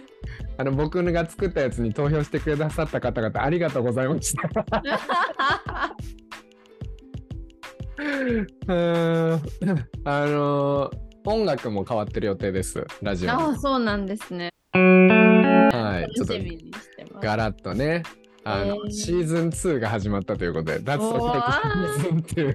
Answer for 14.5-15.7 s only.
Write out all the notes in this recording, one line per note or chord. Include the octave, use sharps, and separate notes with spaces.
F#3
A3
C#4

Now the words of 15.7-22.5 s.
はい楽しみにしてます。ガラッとね。あの、えーシーズン2が始まったということで、ー the シーズン2。